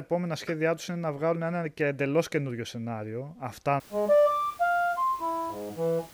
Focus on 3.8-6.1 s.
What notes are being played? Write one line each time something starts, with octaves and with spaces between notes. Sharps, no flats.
G#3
D5
D6
F5
C6
E4
G#2
E3